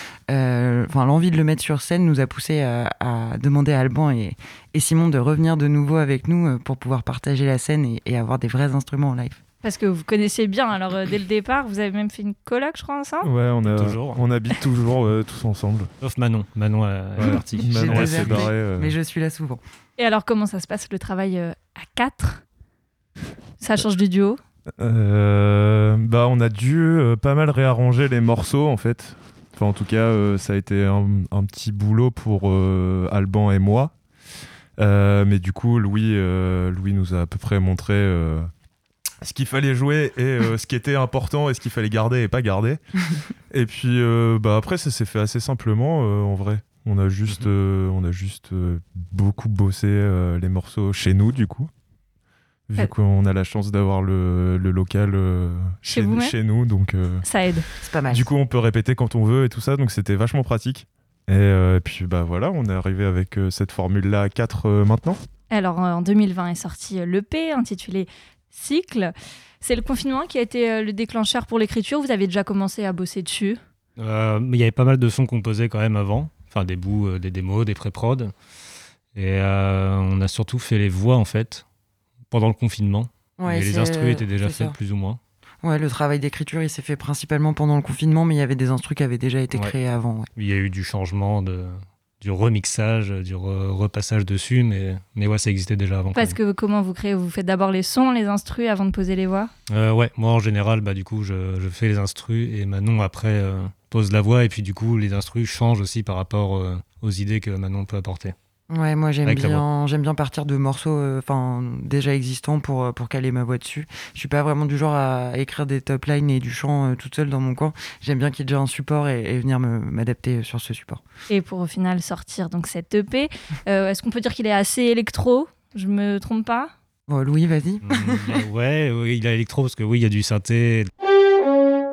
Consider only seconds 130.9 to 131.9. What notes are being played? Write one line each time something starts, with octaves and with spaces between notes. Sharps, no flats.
G4
C#4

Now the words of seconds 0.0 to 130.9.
enfin l'envie de le mettre sur scène nous a poussé à, demander à Alban et, Simon de revenir de nouveau avec nous pour pouvoir partager la scène et, avoir des vrais instruments en live parce que vous connaissez bien, alors dès le départ, vous avez même fait une coloc, je crois, ensemble Ouais, on, a, toujours. on habite toujours tous ensemble. Sauf Manon. Manon est partie. Manon est barrée. Mais je suis là souvent. Et alors, comment ça se passe le travail euh, à 4 Ça change du duo? Euh, bah, On a dû euh, pas mal réarranger les morceaux en fait. Enfin, en tout cas, ça a été un, petit boulot pour Alban et moi. mais du coup, Louis, Louis nous a à peu près montré ce qu'il fallait jouer et ce qui était important et ce qu'il fallait garder et pas garder. et puis bah après ça s'est fait assez simplement en vrai. On a juste, mhm. on a juste beaucoup bossé les morceaux chez nous du coup vu qu'on a la chance d'avoir le, local euh, chez, nous. Donc, euh, ça aide, c'est pas mal. Du coup, on peut répéter quand on veut et tout ça, donc c'était vachement pratique. Et, euh, puis bah voilà, on est arrivé avec cette formule-là à 4 maintenant. Alors en 2020 est sorti l'EP intitulé Cycle. C'est le confinement qui a été le déclencheur pour l'écriture. Vous avez déjà commencé à bosser dessus Il y avait pas mal de sons composés quand même avant, enfin des bouts, des démos, des pré-prod. Et on a surtout fait les voix en fait pendant le confinement. mais les instruments étaient déjà faits plus ou moins. Ouais, le travail d'écriture, il s'est fait principalement pendant le confinement, mais il y avait des instruments qui avaient déjà été créés avant. Il y a eu du changement, de, du remixage, du repassage dessus, mais, mais ouais, ça existait déjà avant. Parce que comment vous créez Vous faites d'abord les sons, les instrus avant de poser les voix? Euh, Ouais, moi en général, bah, du coup, je, je fais les instrus et Manon après euh, pose la voix, et puis du coup, les instrus changent aussi par rapport euh, aux idées que Manon peut apporter. Ouais, moi j'aime bien, j'aime bien partir de morceaux, euh, enfin déjà existants pour euh, pour caler ma voix dessus. Je suis pas vraiment du genre à écrire des top lines et du chant euh, toute seule dans mon coin. J'aime bien qu'il y ait déjà un support et, venir m'adapter sur ce support. Et pour au final sortir donc cette EP, est-ce qu'on peut dire qu'il est assez électro? Je me trompe pas? Louis, vas-y. Mm, ouais, ouais, il a électro parce que oui, il y a du synthé, de